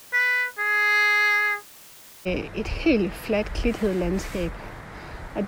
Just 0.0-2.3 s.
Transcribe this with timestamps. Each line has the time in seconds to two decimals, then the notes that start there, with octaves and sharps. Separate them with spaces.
0.13 B4
0.59 G#4